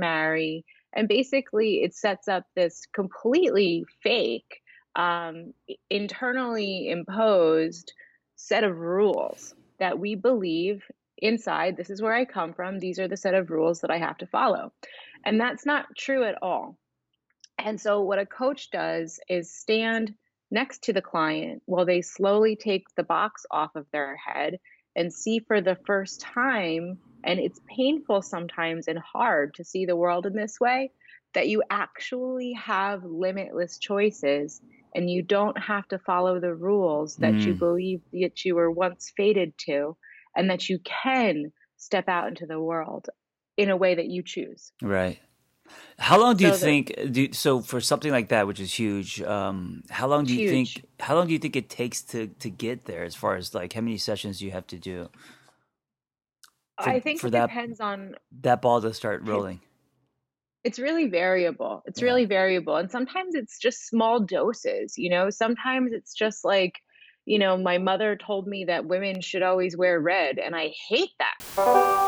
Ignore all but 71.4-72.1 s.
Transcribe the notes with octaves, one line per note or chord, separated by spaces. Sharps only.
G3
B3
G4